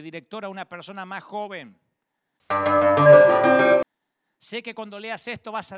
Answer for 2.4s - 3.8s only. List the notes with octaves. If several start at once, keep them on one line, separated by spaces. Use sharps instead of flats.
G2
G2
G2
D3
D5
G3 C5
A2 F4
C4 E4
G3